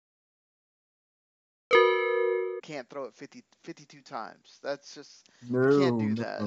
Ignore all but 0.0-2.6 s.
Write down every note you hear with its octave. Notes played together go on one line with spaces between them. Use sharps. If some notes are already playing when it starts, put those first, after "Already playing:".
F#4 A#4 B4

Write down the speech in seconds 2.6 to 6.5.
can't throw it 50, 52 times. That's just No, can't do that.